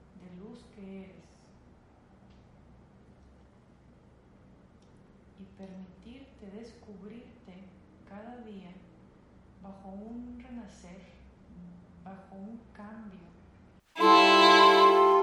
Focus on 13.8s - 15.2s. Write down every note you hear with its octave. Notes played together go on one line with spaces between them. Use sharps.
G3 E4 F4 A4 C6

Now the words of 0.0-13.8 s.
de luz que eres y permitirte descubrirte cada día bajo un renacer bajo un cambio